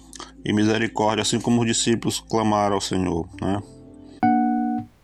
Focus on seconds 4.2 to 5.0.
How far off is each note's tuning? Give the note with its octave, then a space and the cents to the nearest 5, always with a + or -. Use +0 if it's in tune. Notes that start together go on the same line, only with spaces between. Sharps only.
A#3 +10 D4 +0 F#5 +0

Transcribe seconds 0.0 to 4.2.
e misericórdia, assim como os discípulos clamaram ao Senhor. Né?